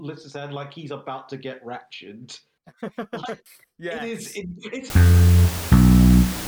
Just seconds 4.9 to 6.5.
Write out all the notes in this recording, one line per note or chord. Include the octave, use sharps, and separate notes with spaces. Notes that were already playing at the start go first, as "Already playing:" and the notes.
F2
B1